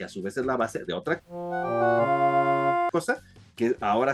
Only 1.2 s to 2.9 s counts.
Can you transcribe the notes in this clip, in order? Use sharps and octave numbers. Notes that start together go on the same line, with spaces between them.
F3
F#5
A#2 G4 G5
F#4 F#5
C#3 F4 F5